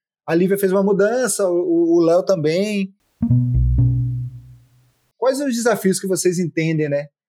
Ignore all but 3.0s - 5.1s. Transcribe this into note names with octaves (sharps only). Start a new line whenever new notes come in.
A#3
B2 B3
B1
B2 C#4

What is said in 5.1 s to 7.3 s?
Quais são os desafios que vocês entendem, né?